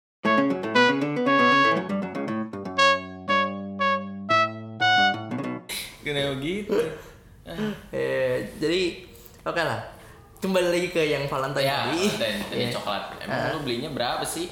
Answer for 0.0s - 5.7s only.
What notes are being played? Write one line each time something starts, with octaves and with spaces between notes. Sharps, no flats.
A2 A3 C#5
C#3 C#4
F#2 F#3
A2 A3
B2 B3 B4
C#3 C#4
D3 D4
B3
C#3 C#4 C#5
B2 B3
C#3 C#4
A2 A3
E3
F#2 F#3
G2 G3
F#2 F#3
C#2 C#3
A2
G2
F#2
C#5
G2 C#5
C#5
A2 E5
A2 F#5
G2
A2
B1 B2
C#3
B1 B2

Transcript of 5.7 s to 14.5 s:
Kenapa gitu? eh, jadi oke lah. Kembali lagi ke yang Valentine ya, tadi. tadi Iya. coklat. Emang lu belinya berapa sih?